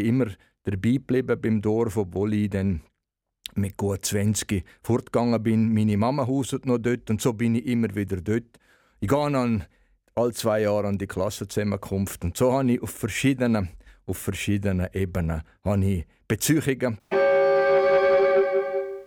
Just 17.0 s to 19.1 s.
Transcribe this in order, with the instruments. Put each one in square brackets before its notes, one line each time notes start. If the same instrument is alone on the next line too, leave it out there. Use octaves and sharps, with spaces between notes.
[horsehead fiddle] G4 C#5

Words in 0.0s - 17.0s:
immer dabei geblieben beim Dorf, obwohl ich dann mit gut 20 fortgegangen bin. Meine Mama hauset noch dort und so bin ich immer wieder dort. Ich gehe dann alle zwei Jahre an die Klassenzusammenkunft und so habe ich auf verschiedenen, auf verschiedenen Ebenen habe ich Beziehungen